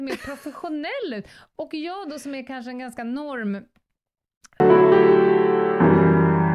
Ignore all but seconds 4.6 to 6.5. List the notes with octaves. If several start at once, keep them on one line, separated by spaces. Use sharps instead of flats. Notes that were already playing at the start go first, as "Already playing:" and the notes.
Already playing: D3 F#3 A3 F#4
E4
G4
F#2 E3 G3